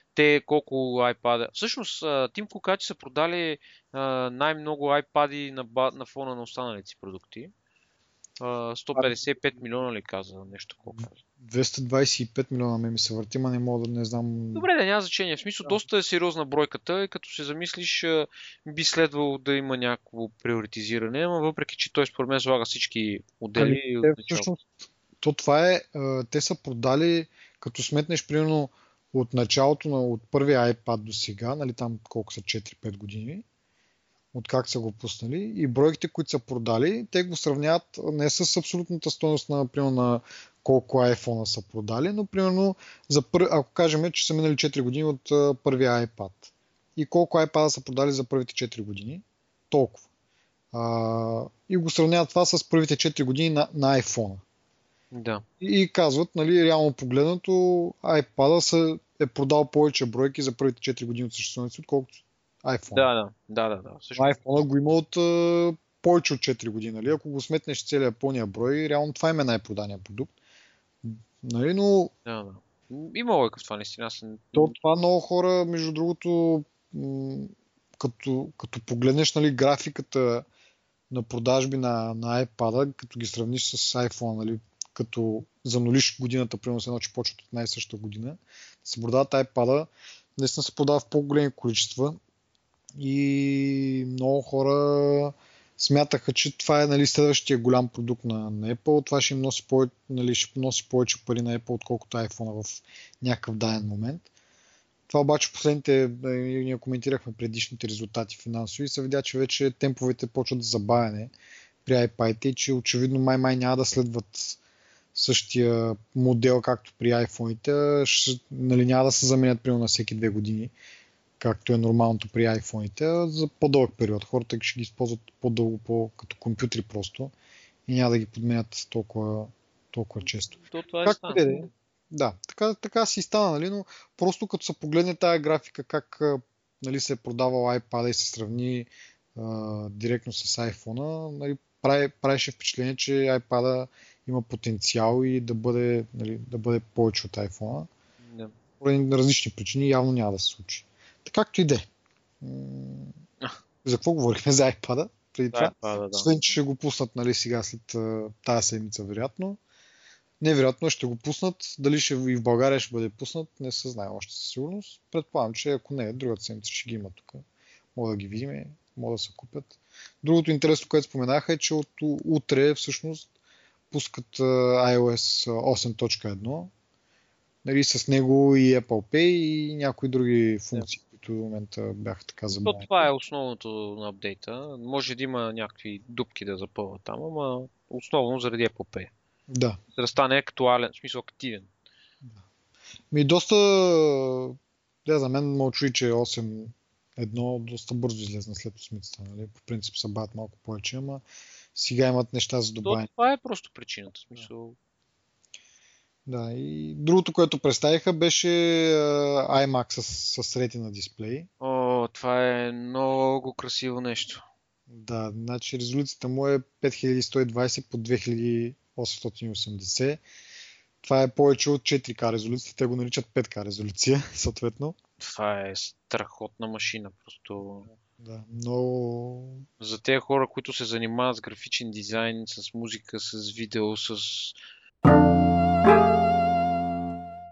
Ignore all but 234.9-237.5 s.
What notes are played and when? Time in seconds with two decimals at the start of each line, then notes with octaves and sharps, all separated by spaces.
235.05 F2 D3 D4 F5
235.84 A3 G4 G#4